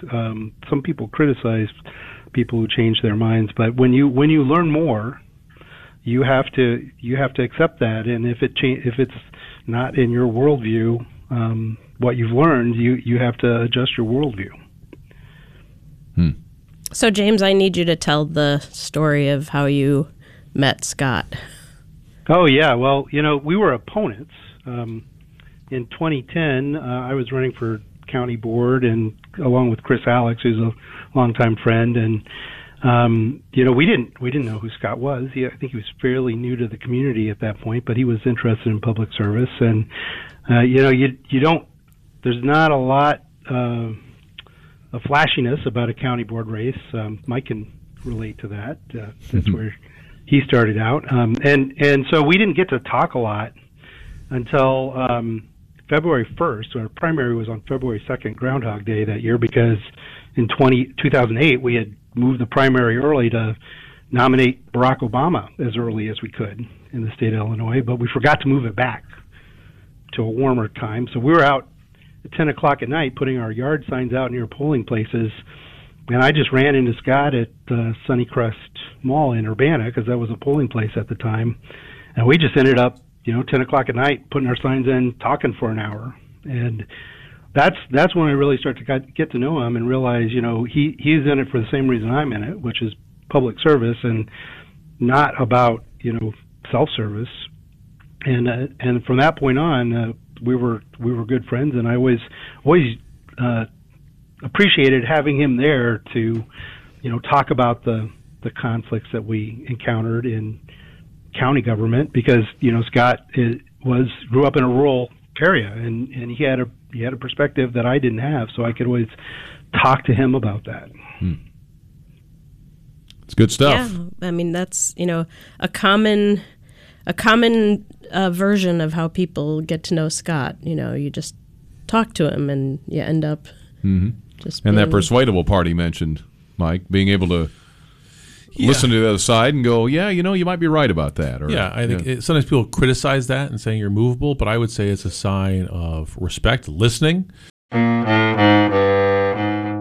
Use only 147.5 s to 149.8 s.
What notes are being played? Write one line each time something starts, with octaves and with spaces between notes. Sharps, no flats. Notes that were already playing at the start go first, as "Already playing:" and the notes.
A#2
A2
G#2
G2
G#2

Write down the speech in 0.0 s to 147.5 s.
Um, some people criticize people who change their minds, but when you when you learn more, you have to you have to accept that. And if it cha- if it's not in your worldview, um, what you've learned, you you have to adjust your worldview. So James, I need you to tell the story of how you met Scott. Oh yeah, well you know we were opponents. Um, in 2010, uh, I was running for county board, and along with Chris Alex, who's a longtime friend, and um, you know we didn't we didn't know who Scott was. He, I think he was fairly new to the community at that point, but he was interested in public service, and uh, you know you you don't there's not a lot uh, of flashiness about a county board race. Um, Mike can relate to that. Uh, that's where he started out, um, and and so we didn't get to talk a lot until um, February 1st. Our primary was on February 2nd, Groundhog Day that year, because in 20, 2008 we had moved the primary early to nominate Barack Obama as early as we could in the state of Illinois, but we forgot to move it back to a warmer time. So we were out at 10 o'clock at night putting our yard signs out near polling places. And I just ran into Scott at uh, Sunnycrest Mall in Urbana because that was a polling place at the time. And we just ended up, you know, 10 o'clock at night putting our signs in, talking for an hour. And that's that's when I really start to get, to know him and realize, you know, he he's in it for the same reason I'm in it, which is public service and not about, you know, self-service. And uh, and from that point on, uh, we were we were good friends, and I always always uh, appreciated having him there to, you know, talk about the the conflicts that we encountered in county government because you know Scott is, was grew up in a rural area and and he had a he had a perspective that I didn't have, so I could always talk to him about that. Hmm. It's good stuff. Yeah, I mean that's you know a common a common uh, version of how people get to know Scott. You know, you just talk to him and you end up mm-hmm. Just and that persuadable part he mentioned, Mike, being able to Yeah. listen to the other side and go, yeah, you know, you might be right about that. Or, yeah, I think It, sometimes people criticize that and saying you're movable, but I would say it's a sign of respect, listening,